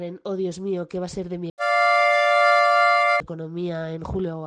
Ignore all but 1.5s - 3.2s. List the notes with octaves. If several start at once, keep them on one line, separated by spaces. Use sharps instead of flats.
D5 F5